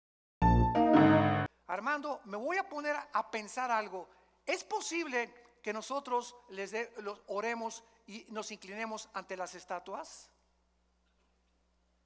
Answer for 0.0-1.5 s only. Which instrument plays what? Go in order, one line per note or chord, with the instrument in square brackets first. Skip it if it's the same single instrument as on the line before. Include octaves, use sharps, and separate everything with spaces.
[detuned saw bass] A#1 [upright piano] A5
[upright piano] A#3 [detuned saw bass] D#4
[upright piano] G#1 D3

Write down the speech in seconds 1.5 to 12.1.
Armando, me voy a poner a pensar algo. ¿Es posible que nosotros les los oremos y nos inclinemos ante las estatuas?